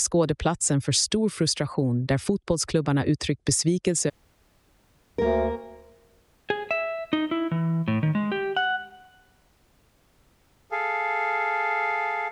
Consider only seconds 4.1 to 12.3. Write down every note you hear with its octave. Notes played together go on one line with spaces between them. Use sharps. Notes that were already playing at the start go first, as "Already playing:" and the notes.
D2 A#3 A#4
G#4
E5
D#4
E4
E3
A2
D#3
G#3
G4
F#5
G#4 A4 F5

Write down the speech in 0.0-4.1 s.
skådeplatsen för stor frustration där fotbollsklubbarna uttryckt besvikelse